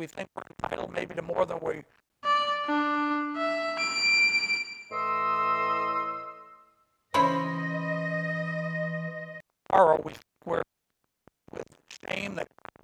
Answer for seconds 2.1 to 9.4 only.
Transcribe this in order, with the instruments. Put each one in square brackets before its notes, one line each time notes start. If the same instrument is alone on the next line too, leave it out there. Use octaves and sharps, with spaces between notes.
[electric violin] D5
D4
E5
D7
[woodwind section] A2 E3 D#5 C6 D#6 E6
[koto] C#3 E4 C#5 [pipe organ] E3 [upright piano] C5 B5 [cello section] D#5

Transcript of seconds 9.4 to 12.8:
are, we, we're with shame that